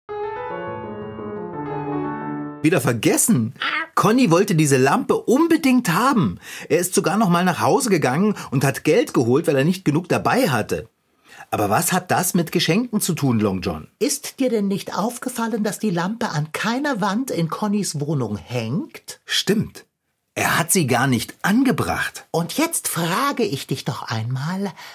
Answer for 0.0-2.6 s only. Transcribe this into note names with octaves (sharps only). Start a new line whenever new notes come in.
G#4
A4
B4
F3 C#5
A2
G#3
A2
G#3
F3
D3 A4
G#4
D3
G#4
D3 F#4
A3 A4
D3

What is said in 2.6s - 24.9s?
wieder vergessen. Conny wollte diese Lampe unbedingt haben. Er ist sogar noch mal nach Hause gegangen und hat Geld geholt, weil er nicht genug dabei hatte. Aber was hat das mit Geschenken zu tun, Long John? Ist dir denn nicht aufgefallen, dass die Lampe an keiner Wand in Connys Wohnung hängt? Stimmt. Er hat sie gar nicht angebracht. Und jetzt frage ich dich doch einmal,